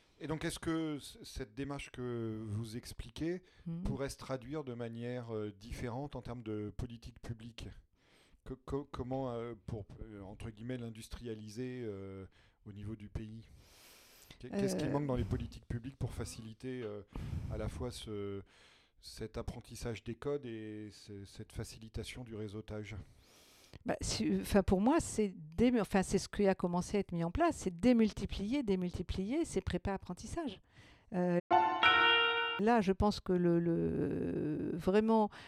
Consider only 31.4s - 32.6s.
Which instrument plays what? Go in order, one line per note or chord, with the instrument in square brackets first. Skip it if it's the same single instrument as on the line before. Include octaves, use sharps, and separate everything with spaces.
[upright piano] F4 F#5 A5
[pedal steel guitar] A#4 [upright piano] E6 F#6 D7